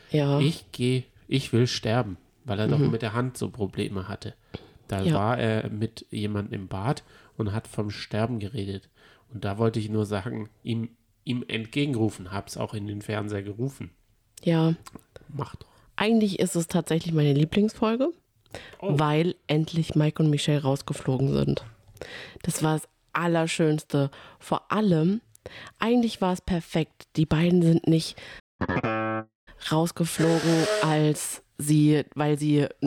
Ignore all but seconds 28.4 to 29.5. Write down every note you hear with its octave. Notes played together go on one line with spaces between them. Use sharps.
E2
F2
B2
A2